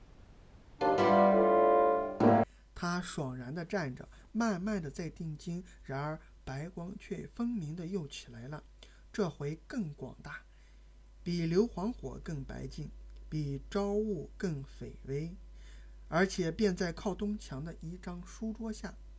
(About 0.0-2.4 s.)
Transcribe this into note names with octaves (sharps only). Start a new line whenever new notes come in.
D#2 D4 F4
G3 B3 D4 E4 F4
A2 F4
F#2 A2 D3 A#3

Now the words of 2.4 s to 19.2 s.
他爽然地站着，慢慢地在定睛。然而白光却分明地又起来了，这回更广大，比硫磺火更白净，比朝雾更绯微，而且便在靠东墙的一张书桌下。